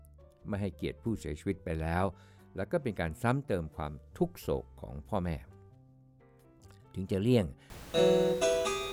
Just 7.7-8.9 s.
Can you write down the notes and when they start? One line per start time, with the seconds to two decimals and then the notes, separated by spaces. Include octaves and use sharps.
7.94 E3 F#3
8.42 E4 G4 B4 E5
8.65 G4 G#4 G#5 D6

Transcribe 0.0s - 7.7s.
ไม่ให้เกียรติผู้เสียชีวิตไปแล้วแล้วก็เป็นการซ้ำเติมความทุกโศกของพ่อแม่ถึงจะเลี่ยง